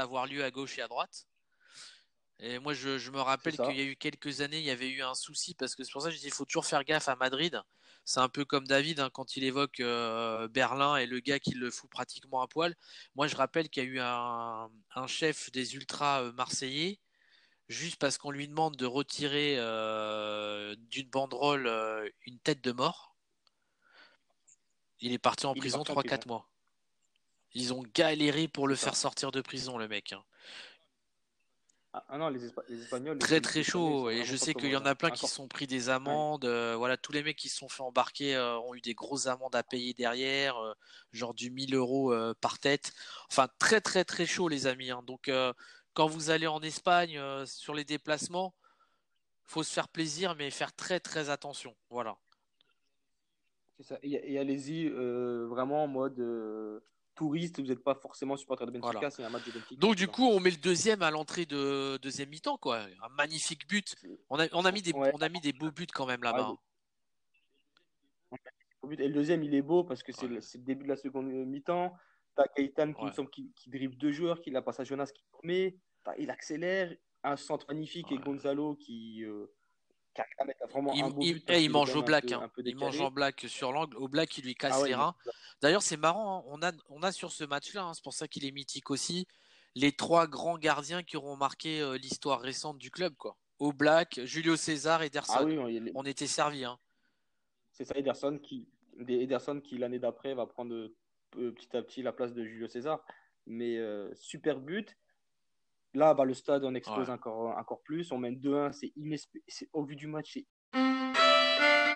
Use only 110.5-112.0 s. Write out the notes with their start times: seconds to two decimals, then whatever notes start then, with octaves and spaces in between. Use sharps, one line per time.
110.73 C4
111.14 D5 E5
111.59 D4 F5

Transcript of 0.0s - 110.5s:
avoir lieu à gauche et à droite. Et moi, je, me rappelle qu'il y a eu quelques années, il y avait eu un souci parce que c'est pour ça que je dis il faut toujours faire gaffe à Madrid. C'est un peu comme David hein, quand il évoque euh, Berlin et le gars qui le fout pratiquement à poil. Moi, je rappelle qu'il y a eu un, chef des ultras marseillais juste parce qu'on lui demande de retirer d'une banderole une tête de mort. Il est parti en prison 3-4 mois. Ils ont galéré pour le faire sortir de prison, le mec. Hein. Ah, ah non, les, Espagnols. Très très chaud. Et je sais qu'il y en a plein qui sont pris des amendes. Euh, voilà, tous les mecs qui se sont fait embarquer euh, ont eu des grosses amendes à payer derrière, euh, genre du 1000 euros par tête. Enfin, très très très chaud, les amis. Hein. Donc, quand vous allez en Espagne sur les déplacements, faut se faire plaisir, mais faire très très attention. Voilà. C'est ça. Et, allez-y vraiment en mode touriste, vous n'êtes pas forcément supporter de Benfica, c'est un match de Benfica. Donc du coup, on met le deuxième à l'entrée de deuxième mi-temps, quoi. Un magnifique but. On a, on a mis des, on a mis des beaux buts quand même là-bas. Et le deuxième, il est beau parce que c'est le, début de la seconde mi-temps. T'as Gaëtan qui, qui, dribble deux joueurs, qui la passe à Jonas qui met. Il accélère. Un centre magnifique et Gonzalo qui, euh, il, il, mange au black. Hein. Il mange en black sur l'angle. Au black, il lui casse ah les reins. D'ailleurs, c'est marrant. Hein. On, a, on a sur ce match-là, hein, c'est pour ça qu'il est mythique aussi, les trois grands gardiens qui auront marqué euh, l'histoire récente du club. quoi. Au black, Julio César, Ederson. Ah on était servi. C'est ça, Ederson qui, Ederson qui l'année d'après va prendre petit à petit la place de Julio César. Mais euh, super but. Là, bah, le stade en explose encore, encore plus. On mène 2-1. C'est Au vu du match, c'est